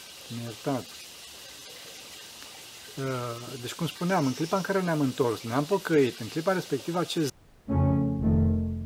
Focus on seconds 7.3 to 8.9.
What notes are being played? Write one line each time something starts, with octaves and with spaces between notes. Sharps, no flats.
F2 C#3 A3 C#4
F1 F2 D#3 A3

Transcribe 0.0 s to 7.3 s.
Neiertați. Uh, deci, cum spuneam, în clipa în care ne-am întors, ne-am pocăit, în clipa respectivă, acest